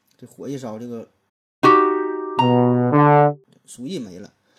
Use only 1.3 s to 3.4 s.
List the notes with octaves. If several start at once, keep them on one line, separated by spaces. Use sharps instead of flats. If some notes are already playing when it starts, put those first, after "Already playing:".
D#4 F#4 G4
B2 A#5
D3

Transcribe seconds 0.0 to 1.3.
这火一烧，这个